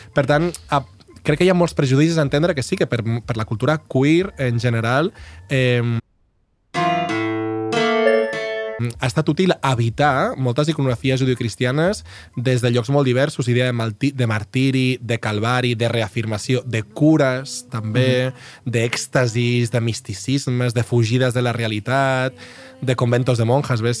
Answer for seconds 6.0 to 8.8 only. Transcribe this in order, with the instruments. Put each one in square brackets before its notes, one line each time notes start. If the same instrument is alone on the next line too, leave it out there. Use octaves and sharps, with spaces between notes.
[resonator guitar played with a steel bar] F#2 E3 F4
A2
A3 A#3
[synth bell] C#5 A6
[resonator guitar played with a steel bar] A3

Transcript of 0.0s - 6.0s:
Per tant, a, crec que hi ha molts prejudicis a entendre que sí, que per, per la cultura queer en general eh,